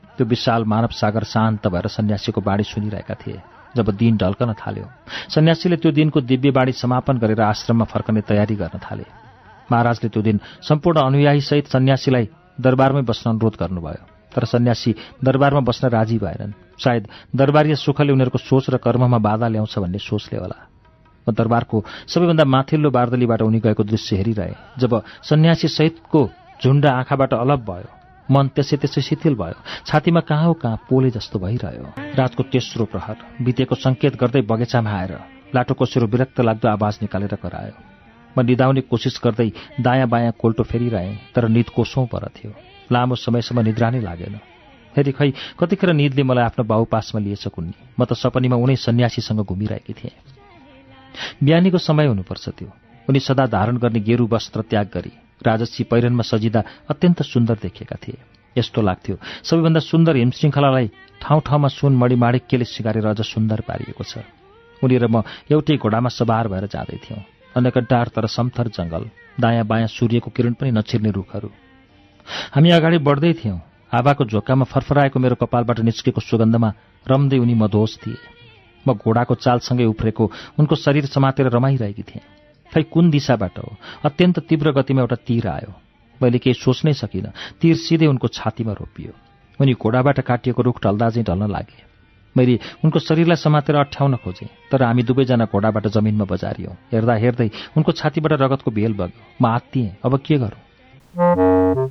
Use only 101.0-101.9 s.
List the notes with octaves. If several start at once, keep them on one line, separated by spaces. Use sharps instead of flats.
F3
F#2
C3